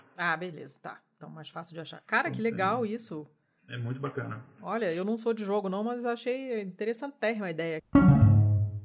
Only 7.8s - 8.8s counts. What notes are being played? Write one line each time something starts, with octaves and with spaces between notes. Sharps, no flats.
C#4
F#3
C#3
A3
G#2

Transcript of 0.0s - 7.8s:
Ah, beleza, tá. Então mais fácil de achar. Cara, que legal isso. É muito bacana. Olha, eu não sou de jogo não, mas achei interessantérrima a ideia.